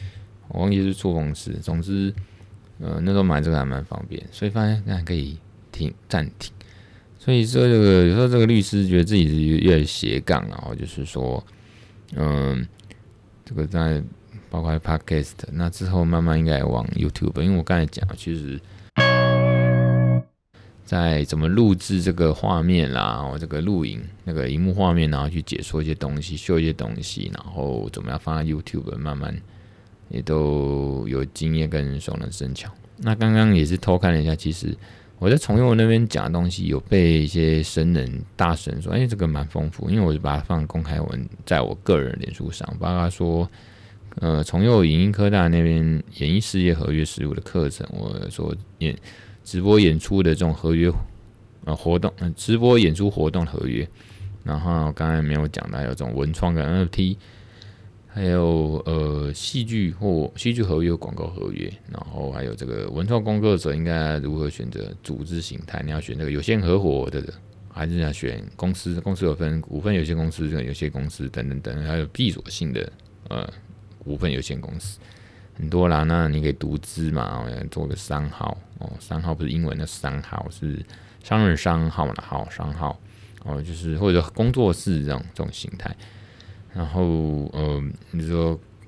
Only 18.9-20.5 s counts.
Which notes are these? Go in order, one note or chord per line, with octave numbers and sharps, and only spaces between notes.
B1 C#5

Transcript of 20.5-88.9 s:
在怎么录制这个画面啦，然后这个录影那个荧幕画面，然后去解说一些东西，秀一些东西，然后怎么样放在 YouTube，慢慢 也都有经验跟熟能生巧。那刚刚也是偷看了一下，其实我在从佑那边讲的东西，有被一些神人大神说，哎，这个蛮丰富，因为我就把它放公开文，在我个人脸书上，包括说，呃，从佑影音科大那边演艺事业合约实务的课程，我说也。直播演出的这种合约，呃，活动，嗯，直播演出活动合约，然后刚才没有讲到，有这种文创跟 NFT，还有呃戏剧或戏剧合约、广告合约，然后还有这个文创工作者应该如何选择组织形态？你要选这个有限合伙的，还是要选公司？公司有分股份有限公司、有限公司等等等，还有闭锁性的呃股份有限公司。很多啦，那你可以独资嘛，做个商号哦，商号不是英文的商号，是商人商号的号商号哦，就是或者工作室这种这种形态。然后呃，你说